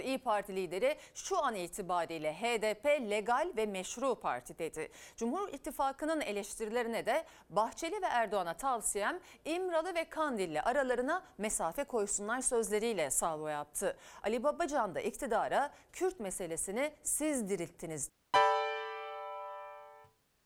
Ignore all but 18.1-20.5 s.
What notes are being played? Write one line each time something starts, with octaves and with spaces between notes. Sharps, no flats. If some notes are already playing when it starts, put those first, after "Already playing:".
A4 D5 G5 B5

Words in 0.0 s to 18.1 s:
İyi Parti lideri şu an itibariyle HDP legal ve meşru parti dedi. Cumhur İttifakı'nın eleştirilerine de Bahçeli ve Erdoğan'a tavsiyem İmralı ve Kandilli aralarına mesafe koysunlar sözleriyle salvo yaptı. Ali Babacan da iktidara Kürt meselesini siz dirilttiniz